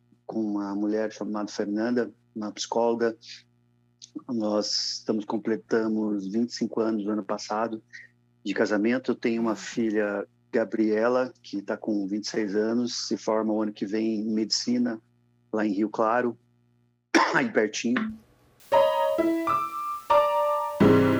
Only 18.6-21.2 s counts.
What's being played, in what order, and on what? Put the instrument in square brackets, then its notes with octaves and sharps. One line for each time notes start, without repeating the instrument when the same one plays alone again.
[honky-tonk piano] C#5 D#5 A#5 B5
E4
D6 E6
D5 A5 A#5 D6
G#2 C3 E3 G3 G#3 C4